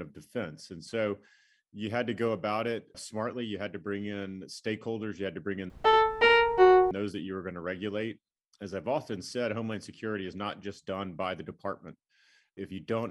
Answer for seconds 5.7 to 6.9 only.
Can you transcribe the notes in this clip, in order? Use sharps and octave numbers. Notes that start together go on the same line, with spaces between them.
A4
A#4
F#4